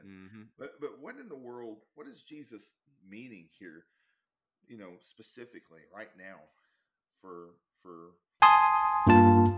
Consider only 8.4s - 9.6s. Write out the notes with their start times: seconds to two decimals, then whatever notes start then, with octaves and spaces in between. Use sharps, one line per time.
8.42 G#5 A5 C6 D#6
9.07 G2 A#3 F4 A5